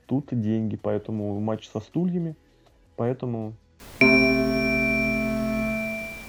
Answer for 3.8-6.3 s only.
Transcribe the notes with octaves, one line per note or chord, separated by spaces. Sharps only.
A1 C3 A3 D7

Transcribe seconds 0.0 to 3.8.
Тут деньги, поэтому матч со стульями, поэтому,